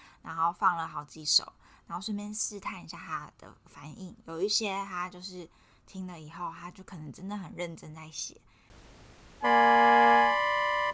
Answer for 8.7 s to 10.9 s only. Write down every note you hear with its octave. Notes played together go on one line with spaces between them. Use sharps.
A#3 D5 G#5 B5 C6